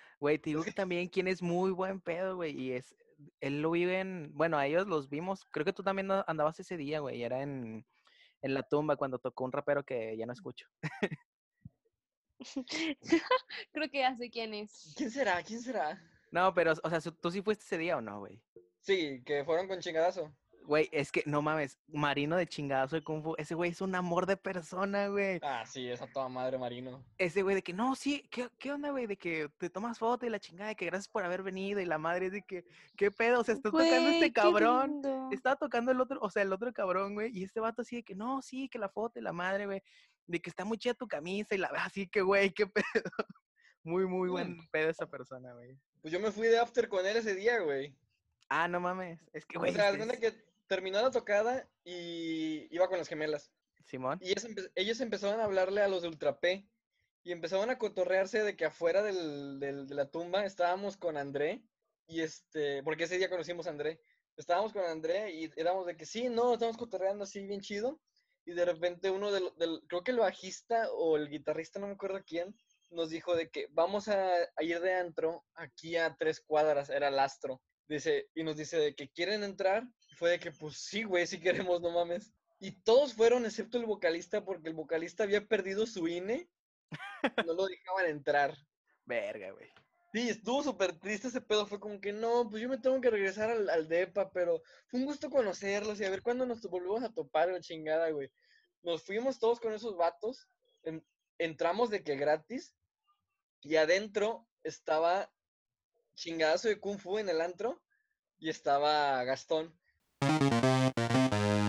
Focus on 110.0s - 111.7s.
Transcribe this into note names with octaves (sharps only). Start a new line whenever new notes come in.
C#3
D#3
C#3
A#2
C3
A#2
A#2
C3
G#2